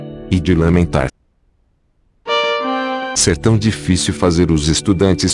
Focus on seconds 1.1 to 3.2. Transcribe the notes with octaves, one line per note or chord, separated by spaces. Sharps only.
A#4 D5
C4 G5